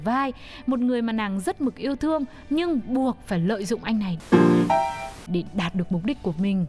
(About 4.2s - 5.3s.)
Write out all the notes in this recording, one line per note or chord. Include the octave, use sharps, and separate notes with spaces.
A#2 D3 F3 G3 A#3
E5 G5 A#5